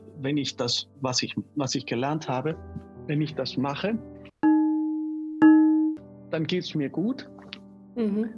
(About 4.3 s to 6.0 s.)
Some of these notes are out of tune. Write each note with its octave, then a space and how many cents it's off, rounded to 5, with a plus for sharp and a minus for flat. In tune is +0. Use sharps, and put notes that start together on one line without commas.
D#4 -5
D#4 +5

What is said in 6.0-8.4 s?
dann geht es mir gut. Mhm.